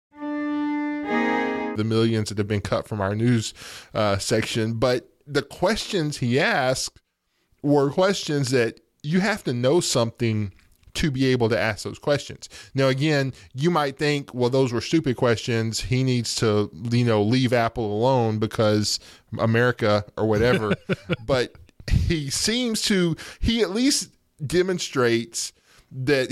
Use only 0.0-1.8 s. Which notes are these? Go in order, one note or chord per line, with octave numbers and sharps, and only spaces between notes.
D4
A#3 C4 D#4 G#4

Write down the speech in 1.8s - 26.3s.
the millions that have been cut from our news uh, section. But the questions he asked were questions that you have to know something to be able to ask those questions. Now, again, you might think, well, those were stupid questions. He needs to, you know, leave Apple alone because America or whatever. but he seems to, he at least demonstrates that